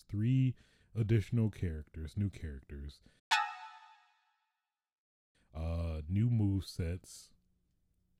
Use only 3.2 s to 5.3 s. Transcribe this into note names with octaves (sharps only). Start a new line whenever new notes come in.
F#5 G#5 A5 D#6 E6 A#6